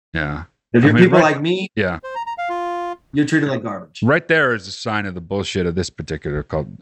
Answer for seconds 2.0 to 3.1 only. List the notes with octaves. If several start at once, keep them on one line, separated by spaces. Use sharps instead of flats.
C5
A#5
A#5
F5
F4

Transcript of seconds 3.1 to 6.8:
you're treated like garbage. Right there is a sign of the bullshit of this particular cult.